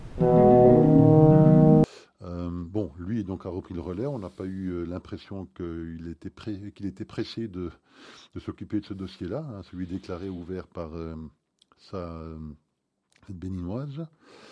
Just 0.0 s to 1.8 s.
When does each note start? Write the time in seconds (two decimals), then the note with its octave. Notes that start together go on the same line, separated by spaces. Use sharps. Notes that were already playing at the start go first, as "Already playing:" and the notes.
0.19 B2 E3
0.36 G#3
0.51 B3
0.67 D#3 A#3
0.83 C#4
0.98 A#2
1.14 C#3
1.30 F#3
1.45 B3
1.61 G#3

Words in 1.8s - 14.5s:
Euh, bon, lui donc a repris le relais. On n'a pas eu euh, l'impression qu'il était, qu'il était pressé de, s'occuper de ce dossier-là, hein, celui déclaré ouvert par euh, sa béninoise.